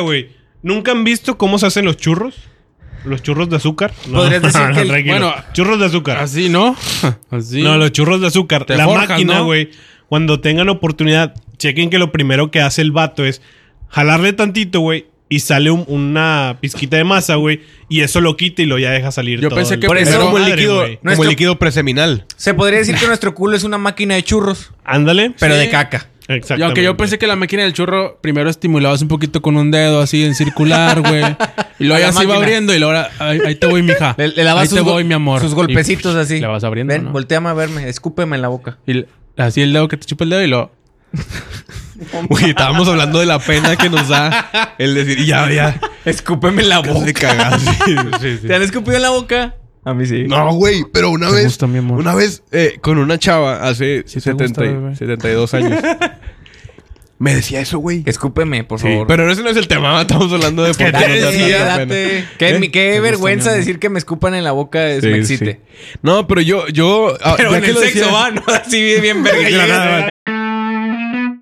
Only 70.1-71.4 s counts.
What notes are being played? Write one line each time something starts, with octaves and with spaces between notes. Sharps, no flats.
A3
A#3
B3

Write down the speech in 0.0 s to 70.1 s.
güey. ¿Nunca han visto cómo se hacen los churros? los churros de azúcar. No, Podrías decir que el- tranquilo. bueno, churros de azúcar. Así, ¿no? Así. No, los churros de azúcar. Te la forjas, máquina, ¿no? güey, cuando tengan oportunidad, chequen que lo primero que hace el vato es jalarle tantito, güey, y sale un- una pizquita de masa, güey, y eso lo quita y lo ya deja salir Yo todo pensé que Por Es eso- como el Madre, líquido, güey. como Nuestro- el líquido preseminal. Se podría decir que nuestro culo es una máquina de churros, Ándale. pero Sí. de caca. Y Exactamente. aunque yo pensé que la máquina del churro primero estimulabas un poquito con un dedo así en circular, güey. Y luego A la ya se iba máquina. abriendo y luego ahora, ahí, ahí te voy, mija. Le, le dabas ahí sus, te go- voy, mi amor. sus Y, golpecitos así. Le vas abriendo, Ven, ¿no? volteame a verme, escúpeme en la boca. Y así el dedo que te chupa el dedo y lo... Güey, estábamos hablando de la pena que nos da el decir, ya, ya. Escúpeme en la boca. de cagar, sí. ¿Te han escupido en la boca? A mí sí. No, güey, pero una Te vez. gusta, mi amor. Una vez eh, con una chava hace Sí te 70 y- gusta, bebé. 72 años. me decía eso, güey. Escúpeme, por Sí, favor. pero ese no es el tema, estamos hablando de por qué. Qué, ¿Eh? vergüenza decir que me escupan en la boca es, Sí, me excite. No, pero yo, yo. ah, Pero en el sexo decía- va, ¿no? Así bien, bien verga.